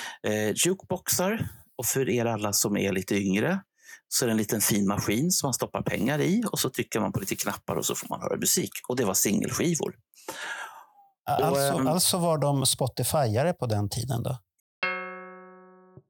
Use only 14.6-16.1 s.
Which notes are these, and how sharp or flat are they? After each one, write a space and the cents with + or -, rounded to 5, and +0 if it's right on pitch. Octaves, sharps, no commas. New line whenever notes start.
F#3 +0 C5 +40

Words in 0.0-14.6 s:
Eh, jukeboxar, och för er alla som är lite yngre, så är det en liten fin maskin som man stoppar pengar i och så trycker man på lite knappar och så får man höra musik. Och det var singelskivor. Alltså, ehm, alltså var de Spotifyare på den tiden då?